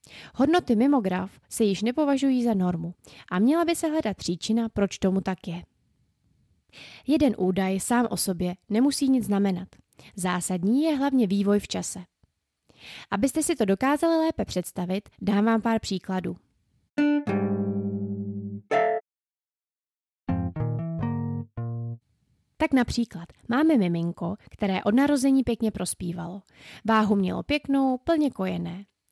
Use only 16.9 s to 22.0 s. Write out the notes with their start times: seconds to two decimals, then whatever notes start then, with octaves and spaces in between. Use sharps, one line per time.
16.98 D4
17.27 G#2 G3
18.71 A4 D5 E5 F5
20.29 F2 G#2 F3 C4
20.56 A#2 D#3
20.79 E3
20.99 G#2 D3 A#3
21.57 A#2